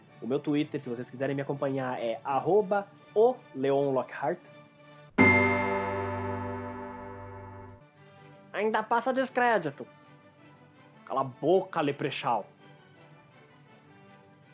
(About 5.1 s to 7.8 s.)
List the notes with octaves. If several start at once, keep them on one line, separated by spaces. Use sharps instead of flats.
G2 B2 C7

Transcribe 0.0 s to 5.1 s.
O meu Twitter, se vocês quiserem me acompanhar, é arroba o Leon Lockhart.